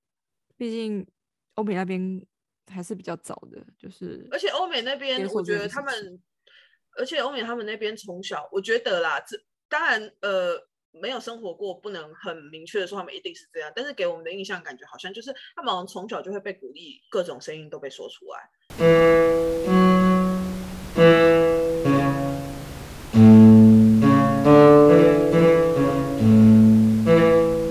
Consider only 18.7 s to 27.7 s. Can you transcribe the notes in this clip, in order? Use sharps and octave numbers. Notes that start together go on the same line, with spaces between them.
E3
F#3
E3
C#3
A2
C#3
D3
E3
E3
C#3
A2
E3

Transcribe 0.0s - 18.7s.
毕竟欧美那边还是比较早的，就是而且欧美那边我觉得他们，而且欧美他们那边从小，我觉得啦，这当然呃没有生活过，不能很明确的说他们一定是这样，但是给我们的印象感觉好像就是他们好像从小就会被鼓励，各种声音都被说出来，